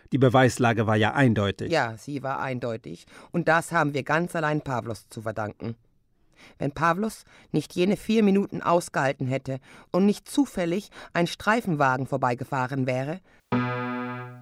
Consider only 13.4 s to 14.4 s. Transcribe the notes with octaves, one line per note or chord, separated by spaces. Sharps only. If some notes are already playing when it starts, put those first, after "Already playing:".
B2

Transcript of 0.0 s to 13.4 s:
Die Beweislage war ja eindeutig. Ja, sie war eindeutig. Und das haben wir ganz allein Pavlos zu verdanken. Wenn Pavlos nicht jene vier Minuten ausgehalten hätte und nicht zufällig ein Streifenwagen vorbeigefahren wäre,